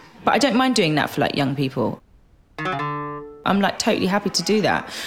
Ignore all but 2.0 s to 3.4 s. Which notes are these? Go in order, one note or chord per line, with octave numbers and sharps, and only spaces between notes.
D#3
F#3
C#3
D3